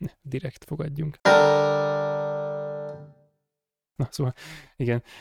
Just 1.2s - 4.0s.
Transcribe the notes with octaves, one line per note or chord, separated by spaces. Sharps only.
D3 G3 A#4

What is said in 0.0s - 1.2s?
direkt fogadjunk.